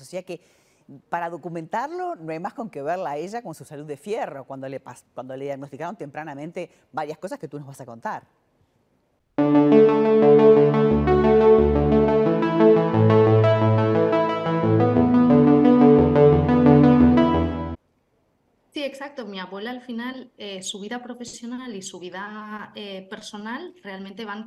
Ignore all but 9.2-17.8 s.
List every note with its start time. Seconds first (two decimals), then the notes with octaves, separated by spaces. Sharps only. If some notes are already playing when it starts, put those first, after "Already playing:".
9.38 D3
9.55 D3
9.72 A3
9.89 A3
10.05 A3
10.22 D3
10.39 A3
10.57 D3
10.74 A3
10.91 D2
11.07 F#4
11.24 A3
11.41 A3
11.58 D2
11.75 D3
11.92 A3
12.08 A3
12.26 E3
12.42 E4
12.60 A3
12.76 E3
12.93 A2
13.10 A3
13.27 A2
13.44 E4
13.61 A2
13.78 A3
13.95 E3
14.12 E4
14.29 E4
14.46 E3
14.63 A2
14.80 B3
14.96 E2
15.14 B3
15.30 D3
15.47 D3
15.65 B3
15.81 D3
15.98 E2
16.15 D3
16.32 E2
16.48 B3
16.66 D3
16.83 B3
17.00 E2
17.17 E4
17.34 E2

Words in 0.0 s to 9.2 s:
O sea que para documentarlo no hay más con que verla a ella con su salud de fierro, cuando le, cuando le diagnosticaron tempranamente varias cosas que tú nos vas a contar.